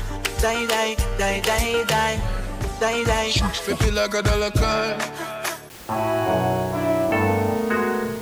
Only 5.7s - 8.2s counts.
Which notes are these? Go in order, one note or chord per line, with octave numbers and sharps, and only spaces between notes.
A2 E4 F#4 G#5
B1 F#2
D4 E4
G2 A3 B3 A4 A#4
G#3 F#4